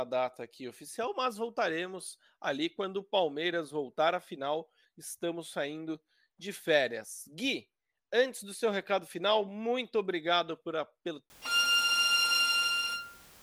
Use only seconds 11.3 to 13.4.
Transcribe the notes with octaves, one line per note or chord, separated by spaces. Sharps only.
F6 F7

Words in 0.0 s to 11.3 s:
data aqui oficial, mas voltaremos ali quando o Palmeiras voltar. Afinal, estamos saindo de férias. Gui, antes do seu recado final, muito obrigado por a, pela